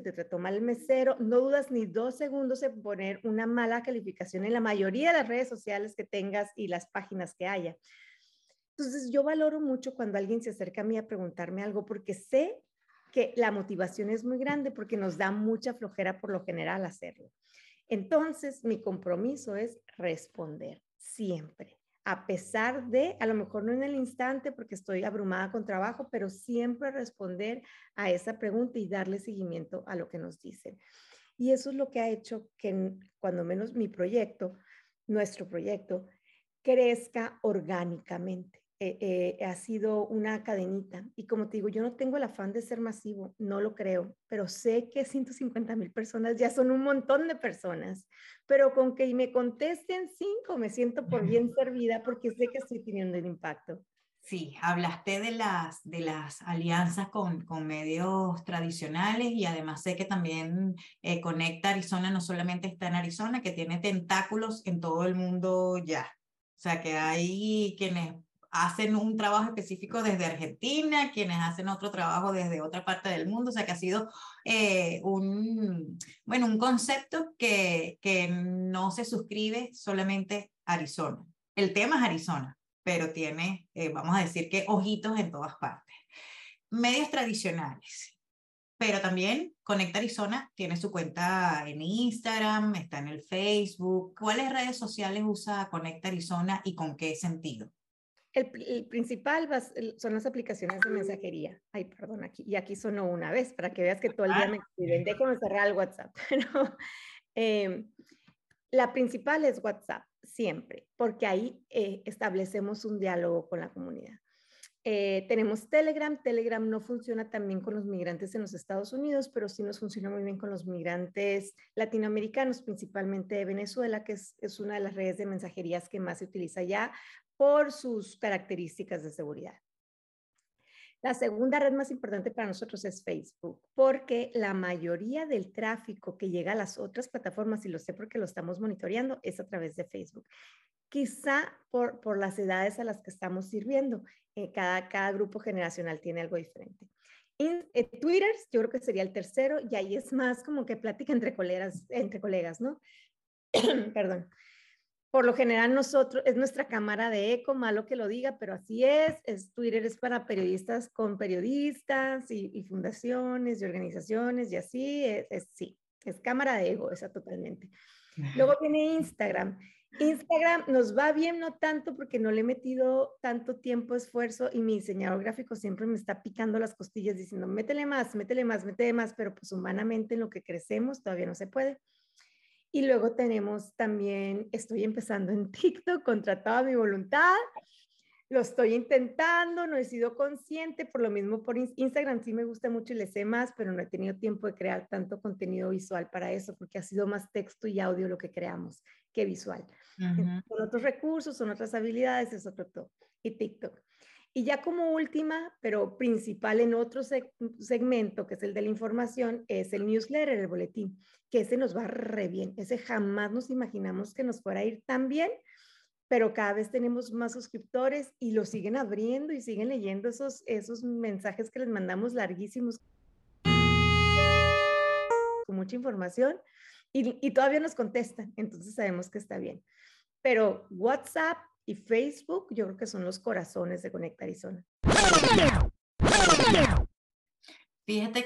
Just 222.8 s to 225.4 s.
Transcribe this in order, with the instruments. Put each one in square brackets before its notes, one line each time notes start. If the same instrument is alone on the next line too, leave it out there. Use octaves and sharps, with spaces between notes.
[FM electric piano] E2 A#2 [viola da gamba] G#4
[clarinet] D5
[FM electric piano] A#4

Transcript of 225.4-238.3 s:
con mucha información y, y todavía nos contestan, entonces sabemos que está bien. Pero WhatsApp y Facebook yo creo que son los corazones de Conecta Arizona. Fíjate